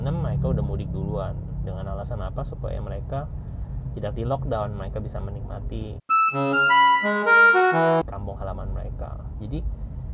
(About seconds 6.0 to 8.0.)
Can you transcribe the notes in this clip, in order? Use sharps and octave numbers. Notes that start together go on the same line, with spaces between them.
E6
C#3
F6
B5
G#3
A#4
F#4
E3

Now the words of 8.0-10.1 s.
kampung halaman mereka. Jadi